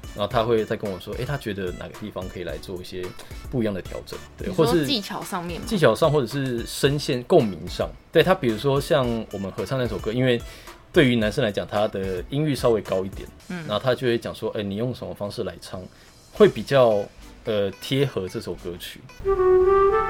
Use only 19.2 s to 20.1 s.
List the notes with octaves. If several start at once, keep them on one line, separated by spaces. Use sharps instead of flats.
G4
F#4
F#4
G4
A4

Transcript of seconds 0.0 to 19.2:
然后他会再跟我说，哎，他觉得哪个地方可以来做一些不一样的调整，对，或是技巧上面，技巧上或者是声线共鸣上，对他，比如说像我们合唱那首歌，因为对于男生来讲，他的音域稍微高一点，嗯，然后他就会讲说，哎，你用什么方式来唱，会比较呃贴合这首歌曲。